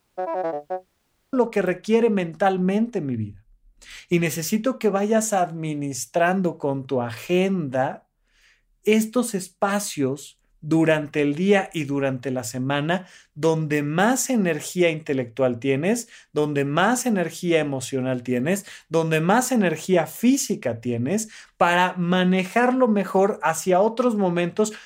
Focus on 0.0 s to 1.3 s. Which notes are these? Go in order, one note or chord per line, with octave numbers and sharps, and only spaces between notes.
F#3
E4
F#3
E3
D3
F#3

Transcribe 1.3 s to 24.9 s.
lo que requiere mentalmente mi vida. Y necesito que vayas administrando con tu agenda estos espacios durante el día y durante la semana donde más energía intelectual tienes, donde más energía emocional tienes, donde más energía física tienes para manejarlo mejor hacia otros momentos